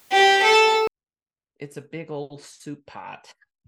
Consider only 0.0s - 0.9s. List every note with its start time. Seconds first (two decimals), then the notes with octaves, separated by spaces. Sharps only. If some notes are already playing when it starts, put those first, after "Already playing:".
0.12 G4
0.43 A4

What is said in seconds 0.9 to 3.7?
it's a big old soup pot.